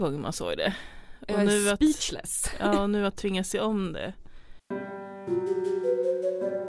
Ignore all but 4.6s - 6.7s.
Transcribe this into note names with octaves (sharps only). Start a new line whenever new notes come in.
G3
F#3 F4
G4
G4
B4
C5
C#5
G3 D5